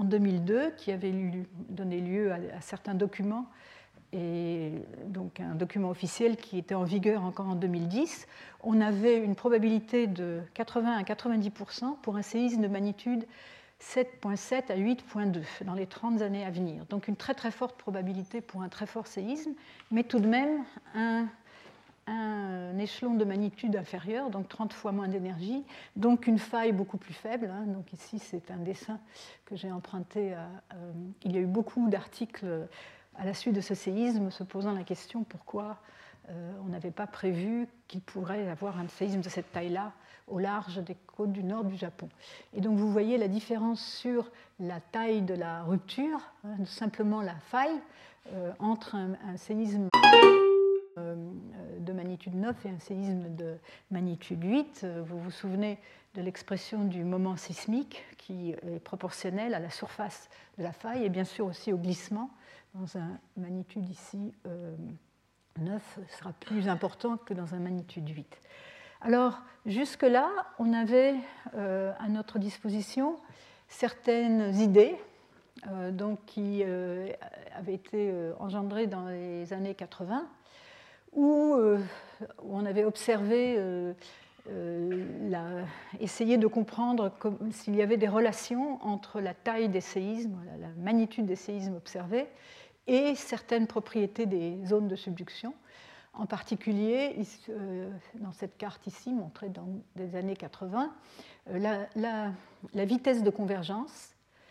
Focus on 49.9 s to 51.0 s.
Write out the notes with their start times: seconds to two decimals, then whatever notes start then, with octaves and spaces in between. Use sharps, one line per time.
49.94 B5
50.03 G#5
50.13 A#4
50.22 G4